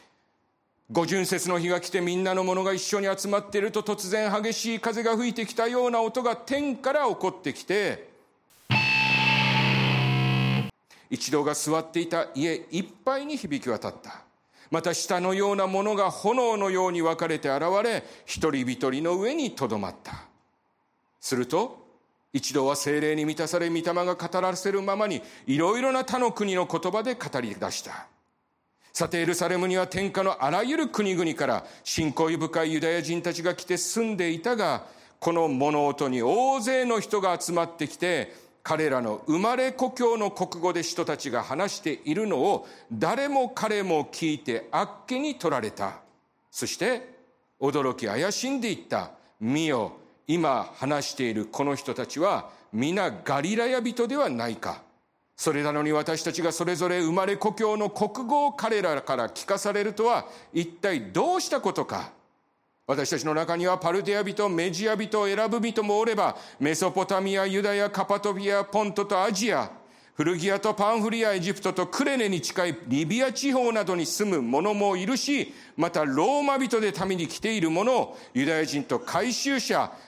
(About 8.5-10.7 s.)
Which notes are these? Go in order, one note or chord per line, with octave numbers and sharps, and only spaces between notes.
C2 A5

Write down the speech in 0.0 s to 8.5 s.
五巡節の日が来てみんなの者が一緒に集まっていると突然激しい風が吹いてきたような音が天から起こってきて、